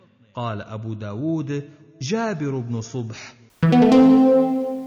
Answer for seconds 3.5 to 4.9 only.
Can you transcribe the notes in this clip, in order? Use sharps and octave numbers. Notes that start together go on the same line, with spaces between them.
E3
B3
A3
C4